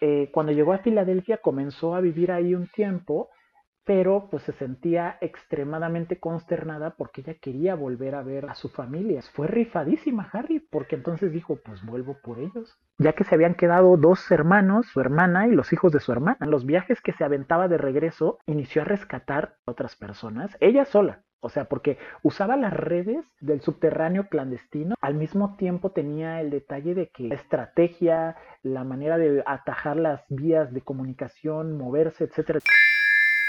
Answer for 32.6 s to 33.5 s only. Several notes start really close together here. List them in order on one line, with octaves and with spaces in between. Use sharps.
D7 G#6 C7 A6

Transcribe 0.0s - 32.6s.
Eh, cuando llegó a Filadelfia comenzó a vivir ahí un tiempo, pero pues se sentía extremadamente consternada porque ella quería volver a ver a su familia. Fue rifadísima Harry, porque entonces dijo, pues vuelvo por ellos. Ya que se habían quedado dos hermanos, su hermana y los hijos de su hermana. En los viajes que se aventaba de regreso, inició a rescatar a otras personas, ella sola, o sea, porque usaba las redes del subterráneo clandestino, al mismo tiempo tenía el detalle de que la estrategia, la manera de atajar las vías de comunicación, moverse, etcétera,